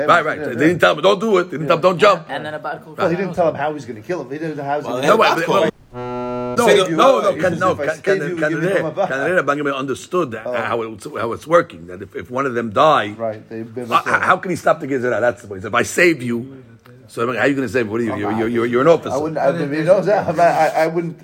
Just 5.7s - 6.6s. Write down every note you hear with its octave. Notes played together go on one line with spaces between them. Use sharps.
B2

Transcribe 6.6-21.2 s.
but, no, no, no, you, no, uh, no, he can, says, no, if I can, save can, you, can, give me can, Baba. can, Bangam understood that, how, it, how it's working. That if, if one of them die, Right. They, they, how, how can he stop the Gezerah? That's the point. If I save you, so how are you going to save? What are you? You're, you're, you're, you're an officer. I wouldn't. I, mean, no, I, I, I wouldn't.